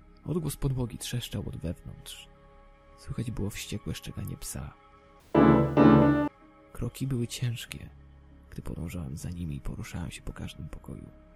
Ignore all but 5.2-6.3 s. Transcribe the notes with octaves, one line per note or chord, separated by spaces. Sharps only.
D2 C#3 E3 D4 E4
D2 C#3 E3 D4
D4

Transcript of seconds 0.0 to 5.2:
Odgłos podłogi trzeszczał od wewnątrz. Słychać było wściekłe szczekanie psa.